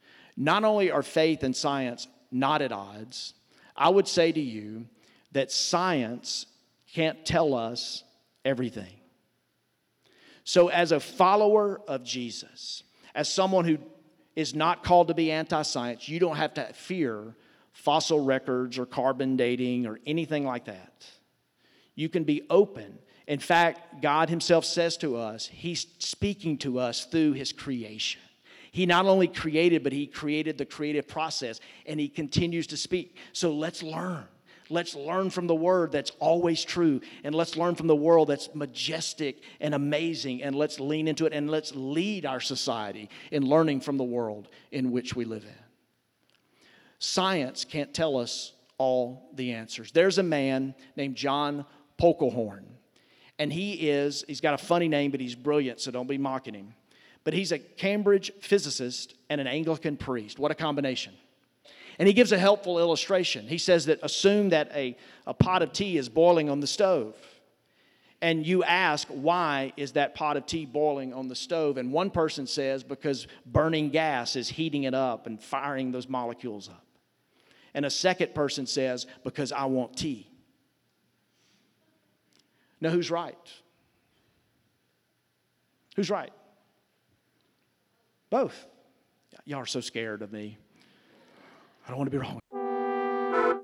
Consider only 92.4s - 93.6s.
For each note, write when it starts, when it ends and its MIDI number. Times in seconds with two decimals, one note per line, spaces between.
92.53 93.57 58
92.53 93.57 59
92.53 93.57 67
93.32 93.51 65
93.32 93.51 69
93.32 93.51 71